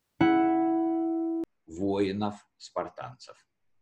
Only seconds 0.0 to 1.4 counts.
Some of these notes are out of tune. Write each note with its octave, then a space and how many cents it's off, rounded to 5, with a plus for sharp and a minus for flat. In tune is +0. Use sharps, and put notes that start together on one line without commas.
E4 +0 F#5 +5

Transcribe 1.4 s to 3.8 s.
воинов-спартанцев.